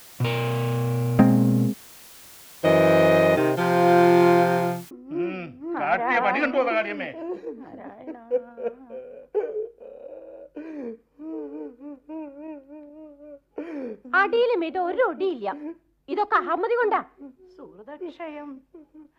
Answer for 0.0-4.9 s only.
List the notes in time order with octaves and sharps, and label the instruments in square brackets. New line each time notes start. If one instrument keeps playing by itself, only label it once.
[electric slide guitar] B2 A#4
[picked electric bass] G#3 A#3 C4
[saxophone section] F#2 E3 C5 D#5
C3 D#3
C3 F3 F4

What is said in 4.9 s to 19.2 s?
ഉം, കാട്ടിയ പണി കണ്ടു വന്ന കാര്യമേ നാരായണ അടിയിലും ഇത് ഒരു ഒടിയില്ല. ഇതൊക്കെ അഹമ്മതി കൊണ്ടാ? സുഹൃതക്ഷയം.